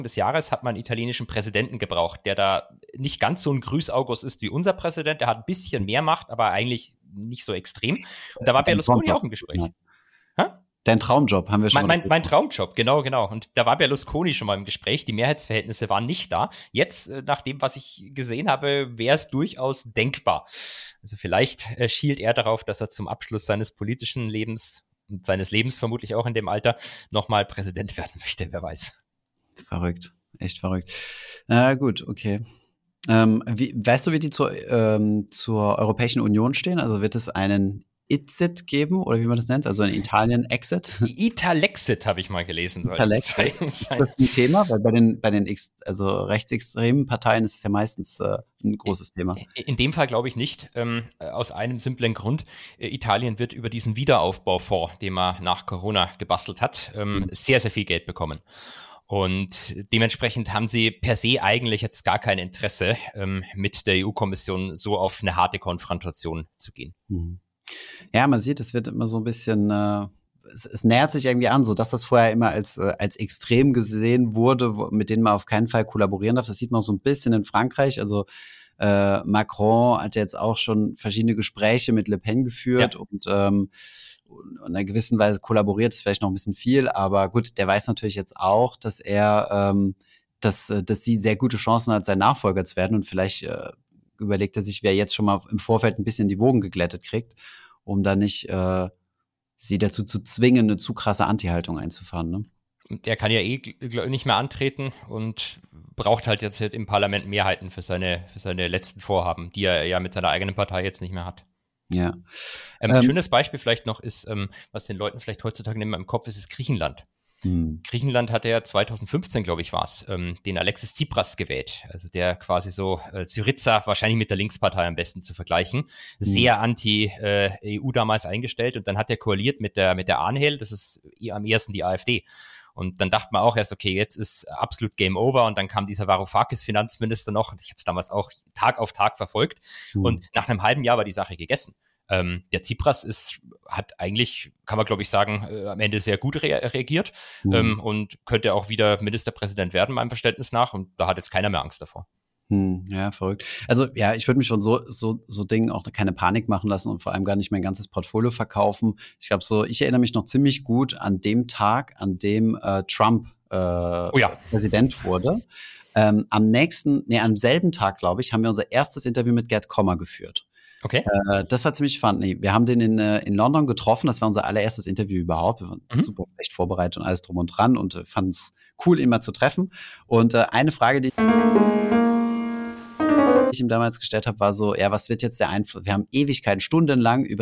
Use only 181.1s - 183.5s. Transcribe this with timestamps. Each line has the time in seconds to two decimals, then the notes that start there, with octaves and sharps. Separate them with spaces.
181.18 A3
181.28 A#3
181.38 A3
181.55 G#3
181.92 A#3
183.00 D#4
183.09 D4
183.18 C#4
183.26 B3
183.36 C4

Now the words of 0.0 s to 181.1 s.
des Jahres, hat man einen italienischen Präsidenten gebraucht, der da nicht ganz so ein Grüß-August ist wie unser Präsident, der hat ein bisschen mehr Macht, aber eigentlich nicht so extrem. Und da war Berlusconi auch im Gespräch. Dein Traumjob haben wir schon mein, mein, mein, Traumjob, genau, genau. Und da war Berlusconi schon mal im Gespräch. Die Mehrheitsverhältnisse waren nicht da. Jetzt, äh, nach dem, was ich gesehen habe, wäre es durchaus denkbar. Also vielleicht äh, schielt er darauf, dass er zum Abschluss seines politischen Lebens und seines Lebens vermutlich auch in dem Alter nochmal Präsident werden möchte, wer weiß. Verrückt, echt verrückt. Na gut, okay. Ähm, wie, weißt du, wie die zur, ähm, zur Europäischen Union stehen? Also wird es einen Itsit geben oder wie man das nennt, also in Italien Exit. Italexit habe ich mal gelesen. Soll Italexit. Ist das ein Thema? Weil bei den, bei den Ex also rechtsextremen Parteien ist es ja meistens äh, ein großes Thema. In dem Fall glaube ich nicht, ähm, aus einem simplen Grund. Äh, Italien wird über diesen Wiederaufbaufonds, den man nach Corona gebastelt hat, ähm, mhm. sehr, sehr viel Geld bekommen. Und dementsprechend haben sie per se eigentlich jetzt gar kein Interesse, ähm, mit der EU-Kommission so auf eine harte Konfrontation zu gehen. Mhm. Ja, man sieht, es wird immer so ein bisschen, äh, es, es nähert sich irgendwie an, so dass das vorher immer als, äh, als extrem gesehen wurde, wo, mit denen man auf keinen Fall kollaborieren darf. Das sieht man auch so ein bisschen in Frankreich. Also äh, Macron hat jetzt auch schon verschiedene Gespräche mit Le Pen geführt ja. und ähm, in einer gewissen Weise kollaboriert ist vielleicht noch ein bisschen viel, aber gut, der weiß natürlich jetzt auch, dass er, ähm, dass, äh, dass sie sehr gute Chancen hat, sein Nachfolger zu werden und vielleicht äh, überlegt er sich, wer jetzt schon mal im Vorfeld ein bisschen die Wogen geglättet kriegt, um da nicht äh, sie dazu zu zwingen, eine zu krasse Anti-Haltung einzufahren. Ne? Der kann ja eh nicht mehr antreten und braucht halt jetzt im Parlament Mehrheiten für seine, für seine letzten Vorhaben, die er ja mit seiner eigenen Partei jetzt nicht mehr hat. Ja. Ähm, ein ähm, schönes Beispiel vielleicht noch ist, ähm, was den Leuten vielleicht heutzutage nicht mehr im Kopf ist, ist Griechenland. Hm. Griechenland hatte ja 2015, glaube ich, war es, ähm, den Alexis Tsipras gewählt. Also der quasi so äh, Syriza, wahrscheinlich mit der Linkspartei am besten zu vergleichen. Hm. Sehr anti-EU äh, damals eingestellt und dann hat er koaliert mit der, mit der Anhel, das ist am ersten die AfD. Und dann dachte man auch erst, okay, jetzt ist absolut Game Over. Und dann kam dieser Varoufakis Finanzminister noch. Und ich habe es damals auch Tag auf Tag verfolgt. Mhm. Und nach einem halben Jahr war die Sache gegessen. Ähm, der Tsipras ist, hat eigentlich, kann man glaube ich sagen, äh, am Ende sehr gut rea reagiert mhm. ähm, und könnte auch wieder Ministerpräsident werden, meinem Verständnis nach. Und da hat jetzt keiner mehr Angst davor. Hm, ja, verrückt. Also ja, ich würde mich schon so so so Dingen auch keine Panik machen lassen und vor allem gar nicht mein ganzes Portfolio verkaufen. Ich glaube so, ich erinnere mich noch ziemlich gut an dem Tag, an dem äh, Trump äh, oh ja. Präsident wurde. Ähm, am nächsten, nee, am selben Tag, glaube ich, haben wir unser erstes Interview mit Gerd Kommer geführt. Okay. Äh, das war ziemlich fun. Nee, wir haben den in, äh, in London getroffen. Das war unser allererstes Interview überhaupt. Wir waren mhm. super echt vorbereitet und alles drum und dran und äh, fanden es cool, ihn mal zu treffen. Und äh, eine Frage, die